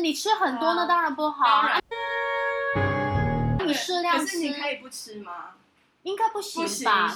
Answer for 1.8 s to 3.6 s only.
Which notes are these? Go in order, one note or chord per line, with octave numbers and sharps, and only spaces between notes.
A#4 C#5
G2 C3 G#4
D#1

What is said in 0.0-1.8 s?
你吃很多那当然不好啊。